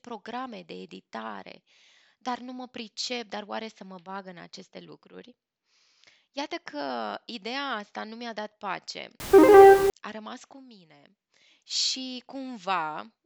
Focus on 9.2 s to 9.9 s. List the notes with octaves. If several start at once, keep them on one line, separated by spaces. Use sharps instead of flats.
G4
D#4
C5
G#4
G4